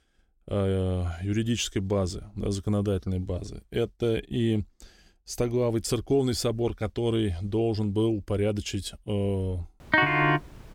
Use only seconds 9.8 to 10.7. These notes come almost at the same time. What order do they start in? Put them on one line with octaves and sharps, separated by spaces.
D#4 F#4 D3 F4